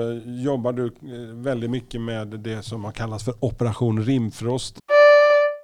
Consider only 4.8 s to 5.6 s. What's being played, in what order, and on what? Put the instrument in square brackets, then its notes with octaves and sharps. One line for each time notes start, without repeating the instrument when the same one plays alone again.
[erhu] D5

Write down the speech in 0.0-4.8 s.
jobbar du eh, väldigt mycket med det som har kallats för Operation Rimfrost.